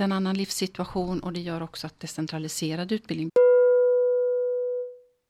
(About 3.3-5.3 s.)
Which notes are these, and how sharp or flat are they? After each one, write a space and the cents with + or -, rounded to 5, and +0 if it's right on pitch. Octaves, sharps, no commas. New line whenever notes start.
B4 +0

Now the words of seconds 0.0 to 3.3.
en annan livssituation och det gör också att decentraliserad utbildning